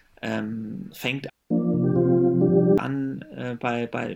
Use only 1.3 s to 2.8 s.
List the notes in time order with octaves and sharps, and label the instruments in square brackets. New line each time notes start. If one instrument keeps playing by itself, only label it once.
[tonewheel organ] F3 A#3 D4
C3
G4
C3 C4 F4
F3
G3 D4 G4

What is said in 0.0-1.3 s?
ähm, fängt